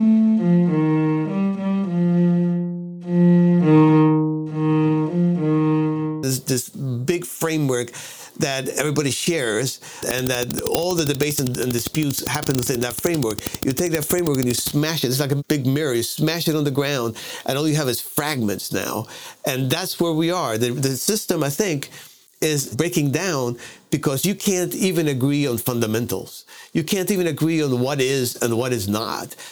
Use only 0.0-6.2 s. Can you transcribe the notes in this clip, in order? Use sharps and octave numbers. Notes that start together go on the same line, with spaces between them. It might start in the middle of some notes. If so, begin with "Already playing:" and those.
Already playing: A3
F3
D#3
G3
G3
F3
F3
D#3
D#3
F3
D#3